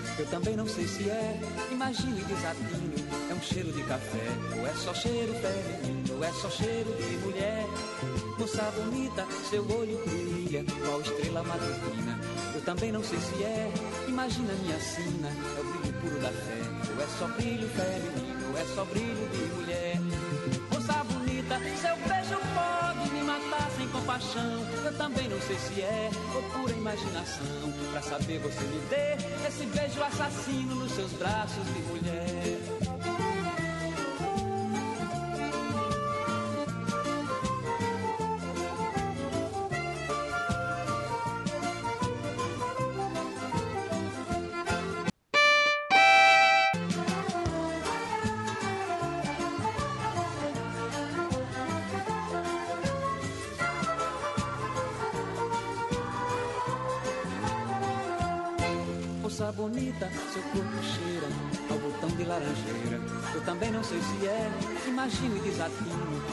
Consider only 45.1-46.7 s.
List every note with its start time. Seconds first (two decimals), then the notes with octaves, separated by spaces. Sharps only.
45.34 D5
45.91 E5 G5